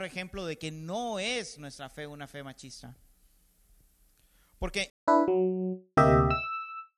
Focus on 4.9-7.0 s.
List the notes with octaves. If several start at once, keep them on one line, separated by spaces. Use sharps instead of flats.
D4 E4 B4
F#3
D2 C3 A#3 G4 D#5 E5
E6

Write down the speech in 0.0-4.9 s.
ejemplo de que no es nuestra fe una fe machista. Porque